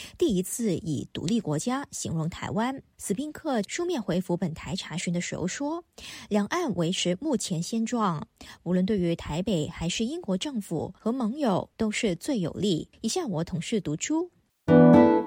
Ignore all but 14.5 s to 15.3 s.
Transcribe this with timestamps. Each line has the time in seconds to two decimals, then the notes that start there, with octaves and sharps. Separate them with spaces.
14.68 E3 B3 D4
14.93 A3 E4 B4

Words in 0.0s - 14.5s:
第一次以独立国家形容台湾。斯宾克书面回复本台查询的时候说，两岸维持目前现状，无论对于台北还是英国政府和盟友都是最有利。以下我同事读出：